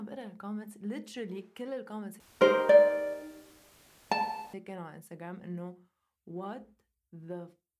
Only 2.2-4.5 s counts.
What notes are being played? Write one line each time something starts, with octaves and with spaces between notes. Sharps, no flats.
D#4 G4 A#4 C5
D5
A5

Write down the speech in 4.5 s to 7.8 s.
هيك كانوا على انستغرام إنه what the